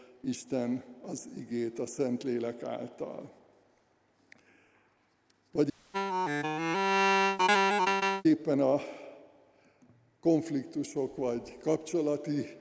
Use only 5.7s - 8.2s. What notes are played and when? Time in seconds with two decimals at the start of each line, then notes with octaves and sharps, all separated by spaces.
5.95 G3
6.11 F#3
6.27 D3
6.43 D#3
6.58 E3
6.75 G3
7.39 F#3
7.48 G#3
7.55 G3
7.70 G#3
7.79 F#3
7.86 G3
8.02 G3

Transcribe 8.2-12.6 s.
éppen a konfliktusok vagy kapcsolati